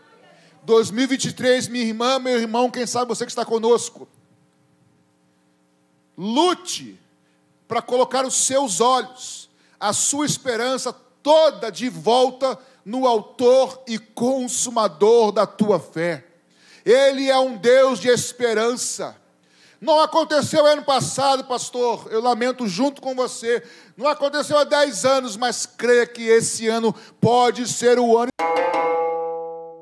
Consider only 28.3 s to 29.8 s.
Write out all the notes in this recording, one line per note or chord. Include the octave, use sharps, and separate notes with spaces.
E3
F3
E3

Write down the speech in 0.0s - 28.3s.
2023, minha irmã, meu irmão, quem sabe você que está conosco, Lute para colocar os seus olhos, a sua esperança toda de volta no Autor e Consumador da tua fé. Ele é um Deus de esperança. Não aconteceu ano passado, pastor. Eu lamento junto com você. Não aconteceu há 10 anos, mas creia que esse ano pode ser o ano.